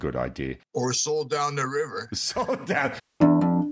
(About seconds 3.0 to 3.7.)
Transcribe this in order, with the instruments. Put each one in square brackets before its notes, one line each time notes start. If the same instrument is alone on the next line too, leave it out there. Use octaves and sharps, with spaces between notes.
[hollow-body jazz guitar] E2 [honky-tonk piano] D4
[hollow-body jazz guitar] F2